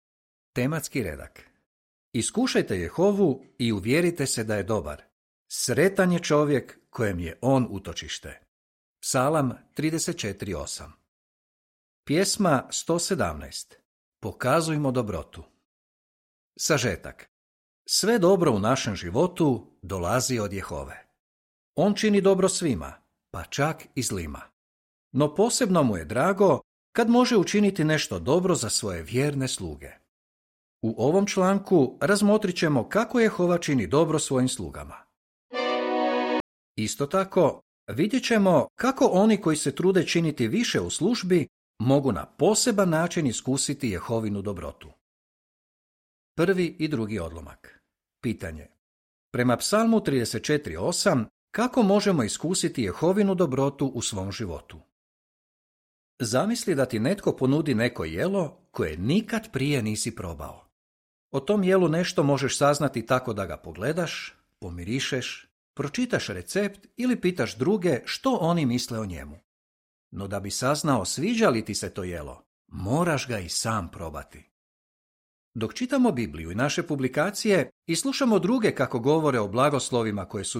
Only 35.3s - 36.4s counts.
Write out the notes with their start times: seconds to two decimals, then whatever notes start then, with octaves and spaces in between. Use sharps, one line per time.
35.54 B3 D#4 F#4 C5 D5
36.04 B4 C#5